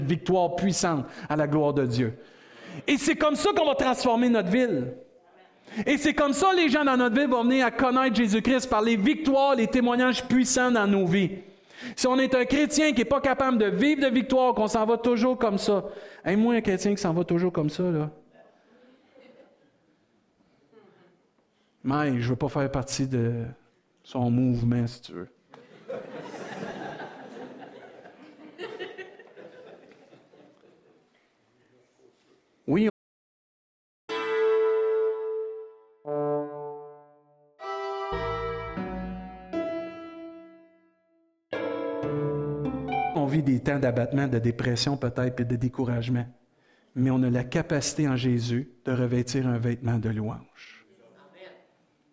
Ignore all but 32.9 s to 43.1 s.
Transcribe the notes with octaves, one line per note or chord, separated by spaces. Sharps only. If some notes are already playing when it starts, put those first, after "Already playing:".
A2 E4 A4
D3
G4 E5 B5
A1 E4 A#4
F#3
E4
D4 E4 A#4 C5 C#5
C#2 D3
C4
F#5 G5